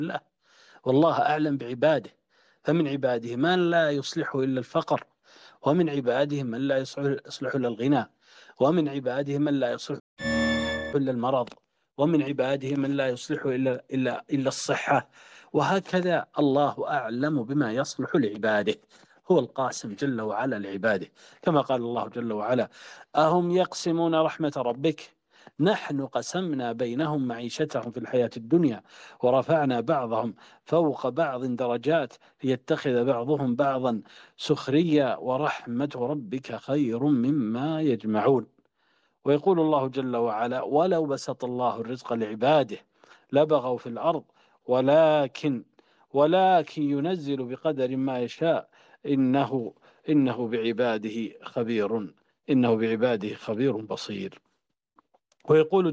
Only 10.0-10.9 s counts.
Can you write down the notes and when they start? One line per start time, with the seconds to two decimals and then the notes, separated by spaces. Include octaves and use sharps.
10.20 D#2 A#2 C#5 A6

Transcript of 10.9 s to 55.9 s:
إلا المرض ومن عباده من لا يصلح إلا, إلا, إلا الصحة. وهكذا الله أعلم بما يصلح لعباده هو القاسم جل وعلا لعباده. كما قال الله جل وعلا أهم يقسمون رحمة ربك؟ نحن قسمنا بينهم معيشتهم في الحياة الدنيا ورفعنا بعضهم فوق بعض درجات ليتخذ بعضهم بعضا. سخريا ورحمة ربك خير مما يجمعون. ويقول الله جل وعلا ولو بسط الله الرزق لعباده لبغوا في الأرض ولكن ولكن ينزل بقدر ما يشاء إنه إنه بعباده خبير إنه بعباده خبير بصير. ويقول